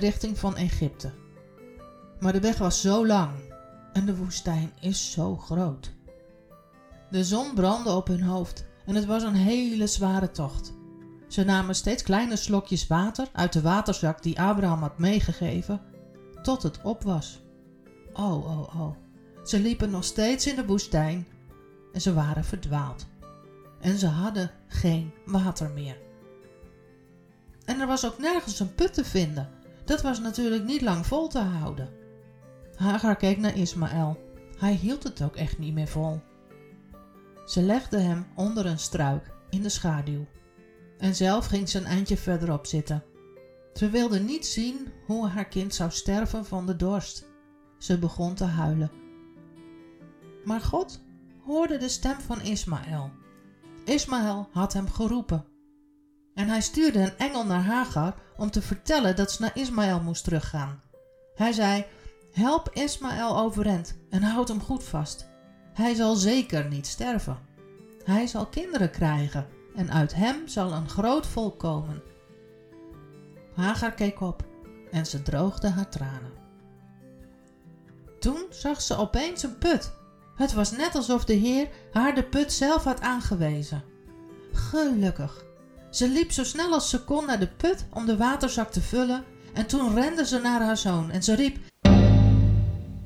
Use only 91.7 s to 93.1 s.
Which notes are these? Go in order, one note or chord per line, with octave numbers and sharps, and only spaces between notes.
G#1 F2 G3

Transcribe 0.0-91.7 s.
richting van Egypte. Maar de weg was zo lang en de woestijn is zo groot. De zon brandde op hun hoofd en het was een hele zware tocht. Ze namen steeds kleine slokjes water uit de waterzak die Abraham had meegegeven, tot het op was. Oh, oh, oh. Ze liepen nog steeds in de woestijn en ze waren verdwaald en ze hadden geen water meer. En er was ook nergens een put te vinden. Dat was natuurlijk niet lang vol te houden. Hagar keek naar Ismaël. Hij hield het ook echt niet meer vol. Ze legde hem onder een struik in de schaduw. En zelf ging ze een eindje verderop zitten. Ze wilde niet zien hoe haar kind zou sterven van de dorst. Ze begon te huilen. Maar God hoorde de stem van Ismaël Ismaël had hem geroepen. En hij stuurde een engel naar Hagar om te vertellen dat ze naar Ismaël moest teruggaan. Hij zei: Help Ismaël overeind en houd hem goed vast. Hij zal zeker niet sterven. Hij zal kinderen krijgen en uit hem zal een groot volk komen. Hagar keek op en ze droogde haar tranen. Toen zag ze opeens een put. Het was net alsof de Heer haar de put zelf had aangewezen. Gelukkig. Ze liep zo snel als ze kon naar de put om de waterzak te vullen en toen rende ze naar haar zoon en ze riep: